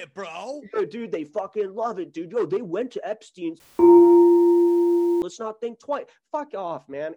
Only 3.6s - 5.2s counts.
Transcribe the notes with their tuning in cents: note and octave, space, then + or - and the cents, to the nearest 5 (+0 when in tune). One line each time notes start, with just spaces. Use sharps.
F4 -20 A#5 -10